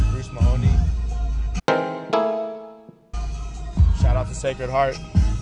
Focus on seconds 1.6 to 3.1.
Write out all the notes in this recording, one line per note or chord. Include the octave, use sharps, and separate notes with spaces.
D#3 E3 G#3 C4 A#4 C5
A3 A#3 E4 G#4